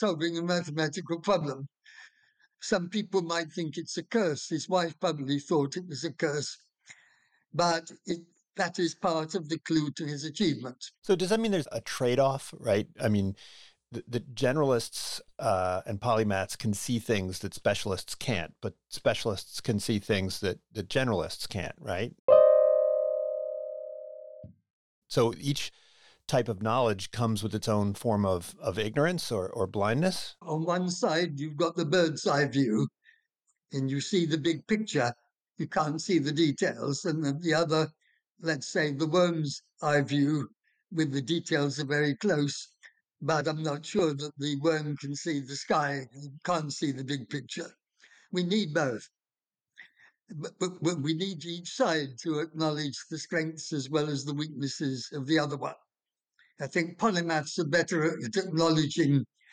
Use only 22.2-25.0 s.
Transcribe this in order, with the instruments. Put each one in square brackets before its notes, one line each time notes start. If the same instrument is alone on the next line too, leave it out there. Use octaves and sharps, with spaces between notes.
[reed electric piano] C5 D5 D#5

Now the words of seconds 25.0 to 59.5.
So, each type of knowledge comes with its own form of, of ignorance or, or blindness? On one side, you've got the bird's eye view, and you see the big picture. You can't see the details. And the other, let's say, the worm's eye view, with the details are very close. But I'm not sure that the worm can see the sky, can't see the big picture. We need both. But, but, but we need each side to acknowledge the strengths as well as the weaknesses of the other one. I think polymaths are better at acknowledging